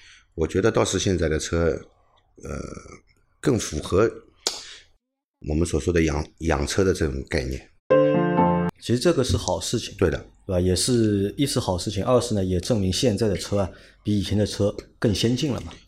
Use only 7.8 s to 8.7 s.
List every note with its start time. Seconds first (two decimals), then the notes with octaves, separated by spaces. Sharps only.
7.90 D3 C5
8.14 F3
8.37 F2 A4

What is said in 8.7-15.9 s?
其实这个是好事情，对的，对吧？也是一是好事情，二是呢也证明现在的车啊比以前的车更先进了嘛。